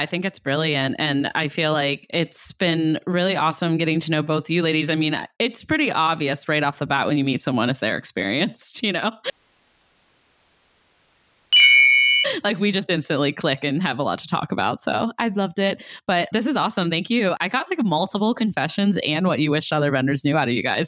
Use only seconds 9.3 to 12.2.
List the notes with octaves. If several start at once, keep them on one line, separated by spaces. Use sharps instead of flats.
C#7 D7 F#7